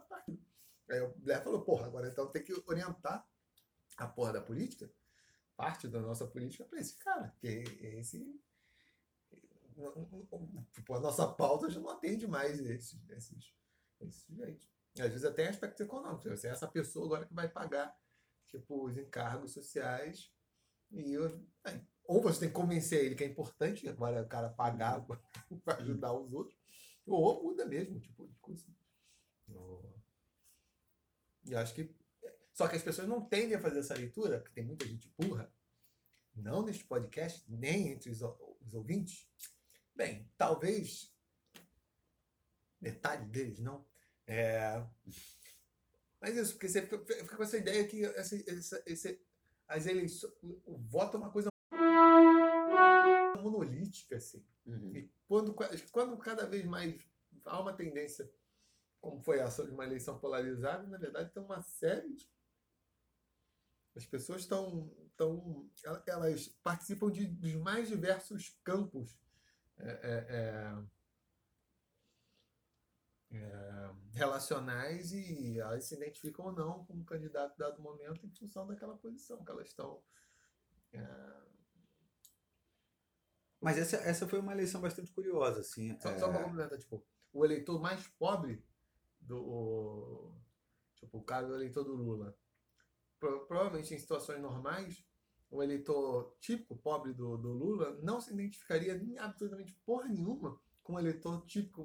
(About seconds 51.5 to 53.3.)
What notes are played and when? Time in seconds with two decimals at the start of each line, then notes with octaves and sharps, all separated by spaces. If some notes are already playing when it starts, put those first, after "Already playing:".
51.75 E4
52.72 F#4